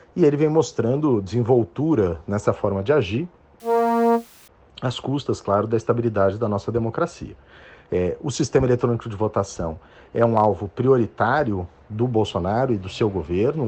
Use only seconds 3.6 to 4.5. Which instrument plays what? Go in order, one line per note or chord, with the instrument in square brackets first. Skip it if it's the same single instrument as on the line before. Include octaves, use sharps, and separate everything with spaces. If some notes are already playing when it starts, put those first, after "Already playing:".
[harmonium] A#3